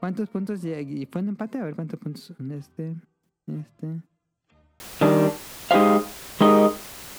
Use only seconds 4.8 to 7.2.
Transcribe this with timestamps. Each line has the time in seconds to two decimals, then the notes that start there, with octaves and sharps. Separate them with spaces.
5.01 D#3 G3 D4
5.71 G#3 D#4 G4 C5 F5
6.41 G#3 D#4 G4 A#4 D#5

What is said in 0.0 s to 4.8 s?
¿Cuántos puntos? ¿Fue un empate? A ver, ¿cuántos puntos son? Este, este.